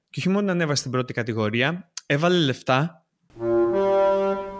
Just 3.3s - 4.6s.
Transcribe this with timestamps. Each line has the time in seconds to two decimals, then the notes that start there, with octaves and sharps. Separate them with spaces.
3.37 A#2
3.71 G3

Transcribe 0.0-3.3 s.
Και όχι μόνο να ανέβασε στην πρώτη κατηγορία, έβαλε λεφτά